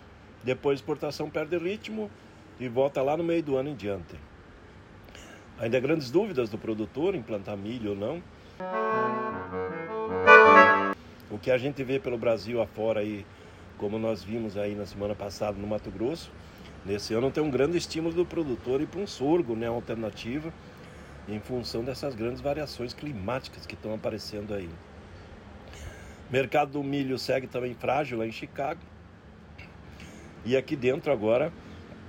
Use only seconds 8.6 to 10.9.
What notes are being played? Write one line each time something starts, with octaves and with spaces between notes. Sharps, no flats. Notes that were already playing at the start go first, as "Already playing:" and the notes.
Already playing: F#3
A3
B2
A3
F#2
F#2
E3
A3
F#2
A3 B4 D5
G2 D5
C#5 E5
G2